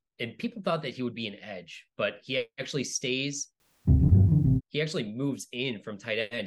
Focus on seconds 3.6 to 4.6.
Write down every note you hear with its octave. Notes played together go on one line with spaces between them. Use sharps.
G1 D2 C3 G3
F1 F2 D3
G2 B2 D3 F#3
D3 E3
A1 C3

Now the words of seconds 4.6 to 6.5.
He actually moves in from tight end.